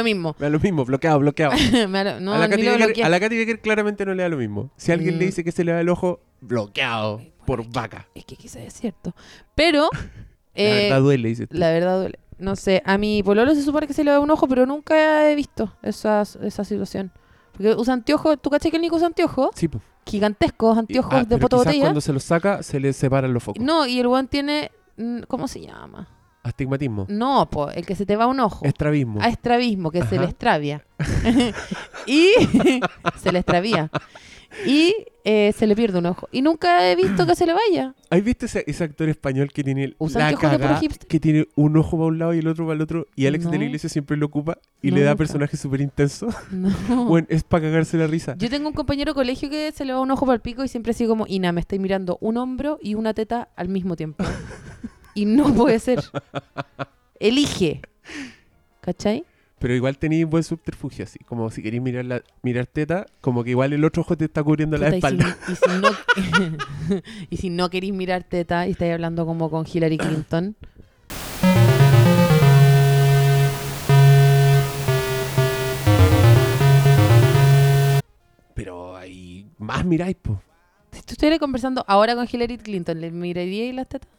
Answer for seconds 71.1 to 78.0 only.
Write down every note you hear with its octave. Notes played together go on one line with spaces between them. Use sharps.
F#3
A#2
C3
C#3
A#2
F3
F3
D#3
C#3
C#3
C3
C3
G#2
F#2
G#2
A#2
C3
C#3
C#3
G#2
A#2
C3
C#3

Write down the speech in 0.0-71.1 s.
mismo. Me da lo mismo, bloqueado, bloqueado. Lo- no, a, la Katy Becker, bloqueé. a la Katy Becker claramente no le da lo mismo. Si alguien Mm. le dice que se le da el ojo, bloqueado por vaca. Es que quizás es cierto. Pero la eh, verdad duele, dice. La verdad duele. No sé, a mi pololo se supone que se le da un ojo, pero nunca he visto esa, esa situación. Porque usa anteojos, ¿tú caché que el Nico usa anteojos? Sí, pues. Gigantescos anteojos Ah, de pero poto quizás botella. cuando se los saca, se le separan los focos. No, y el weón tiene, mm, ¿cómo se llama? Astigmatismo. No, po, el que se te va un ojo. Estrabismo. A estrabismo, que se le extravia. y se le extravía. Y eh, se le pierde un ojo. Y nunca he visto que se le vaya. ¿Has visto ese, ese actor español que tiene la cagá, hipster. que tiene un ojo para un lado y el otro para el otro y Alex de la Iglesia siempre lo ocupa y No, le da nunca. personajes súper intensos? No. Bueno, es para cagarse la risa. Yo tengo un compañero de colegio que se le va un ojo para el pico y siempre así como, Ina, me estoy mirando un hombro y una teta al mismo tiempo. y no puede ser. Elige. ¿Cachai? Pero igual tenéis buen subterfugio, así. Como si queréis mirar, la, mirar teta, como que igual el otro ojo te está cubriendo la Puta, y si- espalda. Y si, no, y si no queréis mirar teta y estáis hablando como con Hillary Clinton.